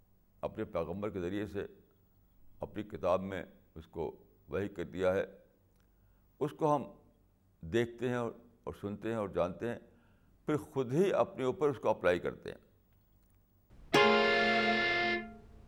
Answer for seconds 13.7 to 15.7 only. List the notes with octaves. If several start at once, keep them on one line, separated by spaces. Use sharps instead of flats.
A3 F4 G4 G#4 A#4 C#5 F5 C6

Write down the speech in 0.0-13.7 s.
اپنے پیغمبر کے ذریعے سے، اپنی کتاب میں اس کو وہی کر دیا ہے۔ اس کو ہم دیکھتے ہیں اور اور سنتے ہیں اور جانتے ہیں، پھر خود ہی اپنے اوپر اس کو اپلائی کرتے ہیں۔